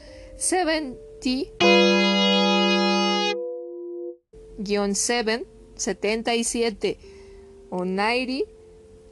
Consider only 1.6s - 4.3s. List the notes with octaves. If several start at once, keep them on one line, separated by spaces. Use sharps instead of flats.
G3 F4 G#4 B4